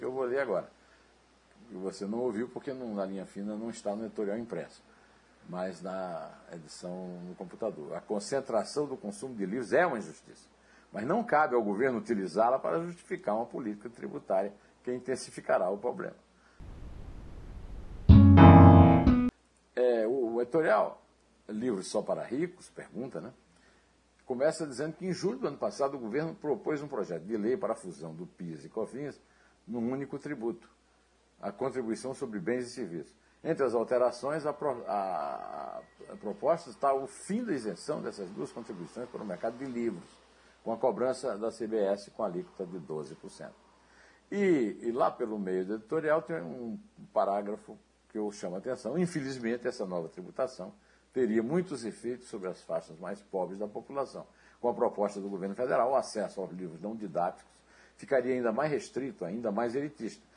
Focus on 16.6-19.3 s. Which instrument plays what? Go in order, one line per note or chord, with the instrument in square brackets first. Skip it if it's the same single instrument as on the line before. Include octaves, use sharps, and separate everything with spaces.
[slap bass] F#2 G#3 C#4
[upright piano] F2 A#2 E3
[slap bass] B3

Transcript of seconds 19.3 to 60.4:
É, o, o editorial Livros Só para Ricos, pergunta, né? Começa dizendo que em julho do ano passado o governo propôs um projeto de lei para a fusão do PIS e COFINS num único tributo, a contribuição sobre bens e serviços. Entre as alterações, a, a, propostas está o fim da isenção dessas duas contribuições para o mercado de livros, com a cobrança da CBS com a alíquota de 12%. E, e lá pelo meio do editorial tem um parágrafo que eu chamo a atenção. Infelizmente, essa nova tributação teria muitos efeitos sobre as faixas mais pobres da população. Com a proposta do governo federal, o acesso aos livros não didáticos ficaria ainda mais restrito, ainda mais elitista.